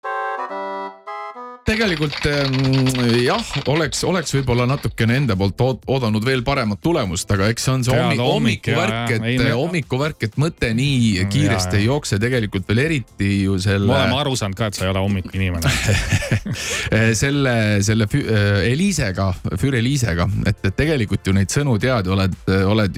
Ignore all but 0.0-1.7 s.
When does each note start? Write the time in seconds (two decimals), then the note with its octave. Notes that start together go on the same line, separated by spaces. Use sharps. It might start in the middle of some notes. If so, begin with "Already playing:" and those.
0.04 G4 A4 C5 C#5
0.38 C4 F#4 B4 D5
0.50 G3 D4 E5
1.07 G#4 E5 C6
1.35 B3